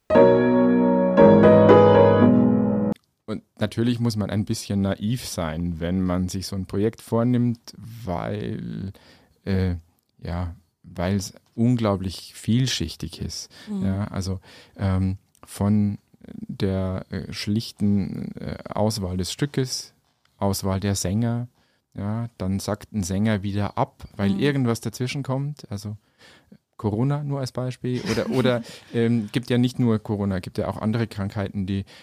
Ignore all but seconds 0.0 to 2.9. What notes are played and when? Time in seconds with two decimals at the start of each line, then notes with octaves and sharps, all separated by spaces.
0.10 D#5
0.15 B1 B2 F#3 A#4 C#5
1.17 G#1 G#2 E3 G#3 A#4 C#5
1.43 B4 D#5
1.69 G#4 B4
1.94 A#4 C#5
2.20 B1 B2 G#3